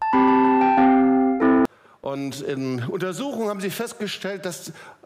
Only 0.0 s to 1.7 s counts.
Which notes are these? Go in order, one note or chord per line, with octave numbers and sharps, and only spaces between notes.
A5
C4 G4 B5
A5
A5
G5
C4 G4 F5
C4 E4 A4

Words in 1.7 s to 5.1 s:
Und in Untersuchungen haben sie festgestellt, dass äh,